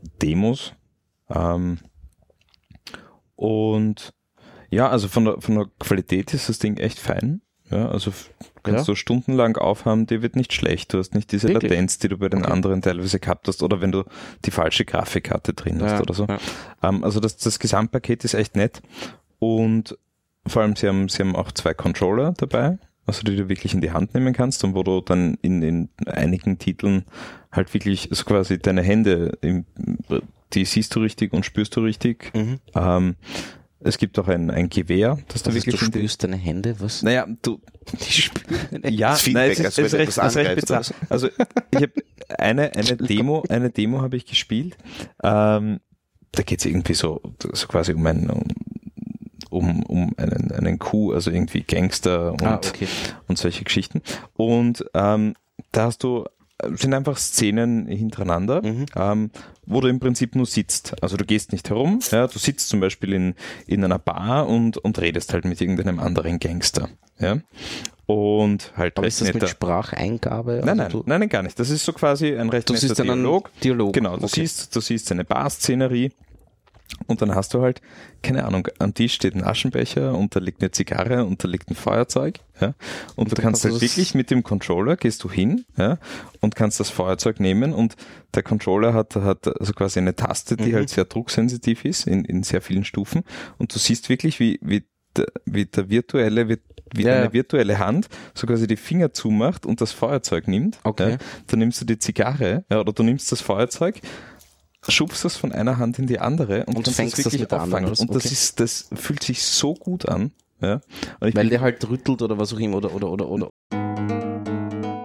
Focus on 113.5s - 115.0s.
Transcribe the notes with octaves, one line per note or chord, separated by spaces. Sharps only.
G#2 B3
G#2
A#3
G#2
G#2 A3
G#2
B3